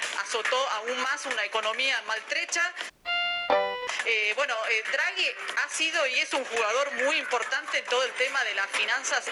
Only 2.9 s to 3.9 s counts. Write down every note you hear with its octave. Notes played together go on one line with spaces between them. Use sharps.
F5
G3 B4 D5